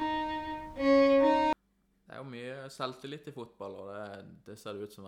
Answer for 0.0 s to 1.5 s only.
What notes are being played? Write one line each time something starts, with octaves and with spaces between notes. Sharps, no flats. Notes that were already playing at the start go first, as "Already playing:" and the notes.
Already playing: D#4
C#4
D#4